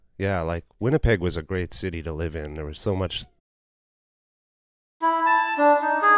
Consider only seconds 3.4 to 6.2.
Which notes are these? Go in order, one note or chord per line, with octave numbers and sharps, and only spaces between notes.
E4
A5
D4
D#4
G#4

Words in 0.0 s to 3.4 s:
Yeah, like Winnipeg was a great city to live in. There was so much